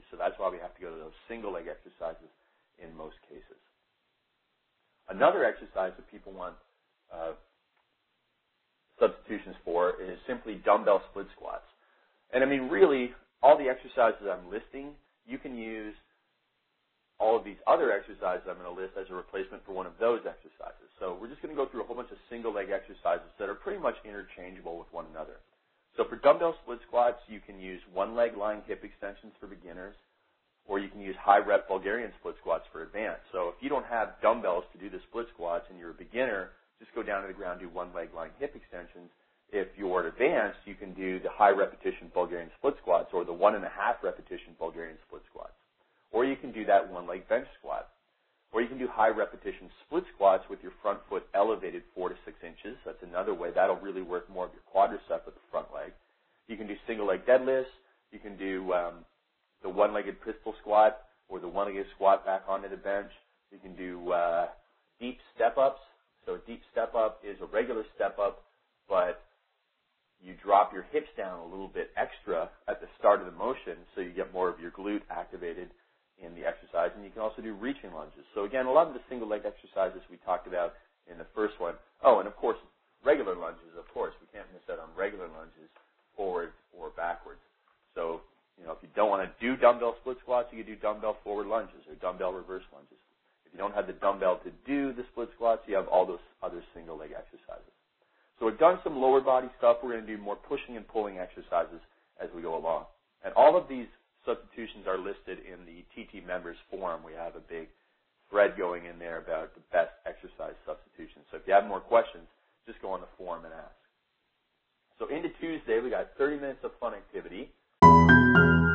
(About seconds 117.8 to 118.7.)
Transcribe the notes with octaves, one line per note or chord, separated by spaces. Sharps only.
E2 B5
B2 G6
E2 F6